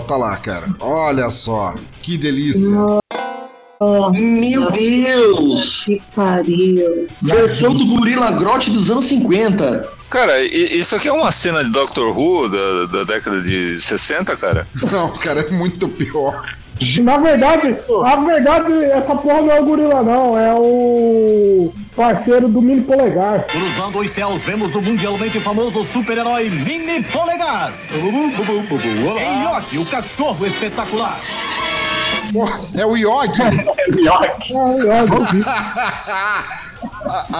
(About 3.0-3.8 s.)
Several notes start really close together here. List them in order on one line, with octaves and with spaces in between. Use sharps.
A#3 B4 C4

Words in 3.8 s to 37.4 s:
Meu Deus! Que pariu. Versão do Gorila Grotte dos anos 50. Cara, isso aqui é uma cena de Doctor Who da, da década de 60, cara? Não, cara, é muito pior. Na verdade, na verdade, essa porra não é o gorila, não. É o parceiro do mini polegar. Cruzando os céus, vemos o mundialmente famoso super-herói Mini Polegar. Em Yoki, o cachorro espetacular. Porra, é o Yogi. Yoki. a,